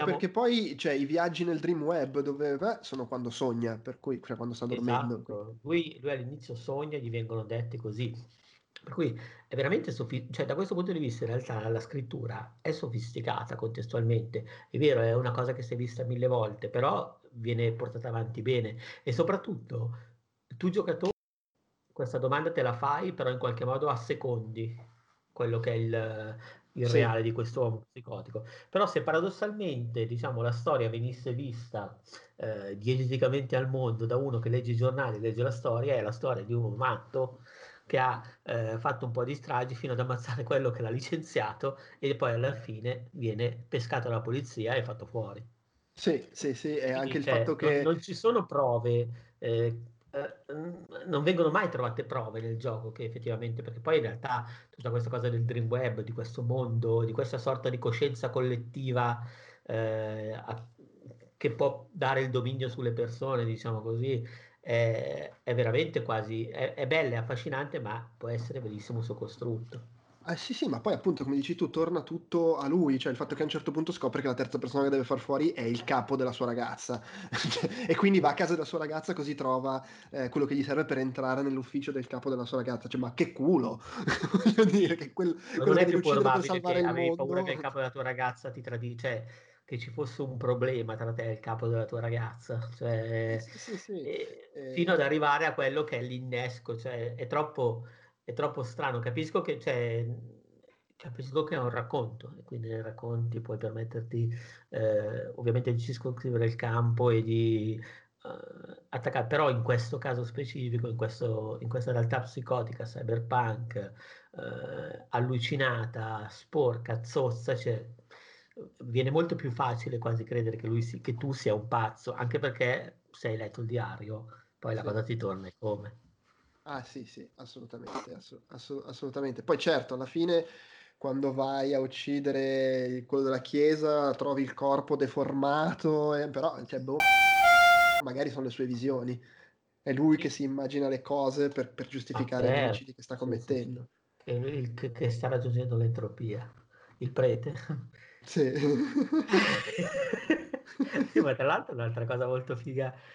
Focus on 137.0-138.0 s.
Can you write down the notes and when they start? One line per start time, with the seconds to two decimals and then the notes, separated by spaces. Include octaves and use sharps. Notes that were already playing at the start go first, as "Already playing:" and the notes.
Already playing: G5
137.43 F5